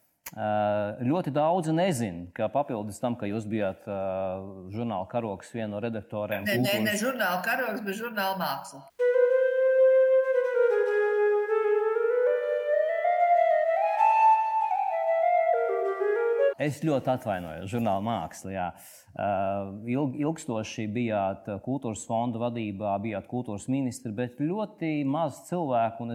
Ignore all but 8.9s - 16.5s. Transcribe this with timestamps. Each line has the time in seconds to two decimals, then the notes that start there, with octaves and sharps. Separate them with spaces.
8.99 B4
9.14 C5
9.30 C5
10.24 C5
10.34 B4
10.44 B4
10.54 A#4
10.70 G#4
10.86 G#4
11.48 A4
11.64 G#4
11.79 A4
11.95 A#4
12.10 B4
12.27 D5
12.73 D#5
12.89 E5
13.04 F5
13.19 F5
13.35 E5
13.50 D#5
13.66 E5
13.77 G5
13.82 G#5
13.98 A5
14.60 G#5
14.71 F#5
14.75 G5
14.91 E5
15.06 E5
15.22 F5
15.37 E5
15.53 A#4
15.69 G4
15.84 G4
16.00 G#4
16.16 A#4
16.38 C#5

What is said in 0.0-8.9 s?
Ļoti daudzi nezina, ka papildus tam, ka jūs bijāt uh, žurnāla karoks, viena no redaktoriem. Nē, kultūras... nē, ne žurnāla karoks, bet žurnāla māksla.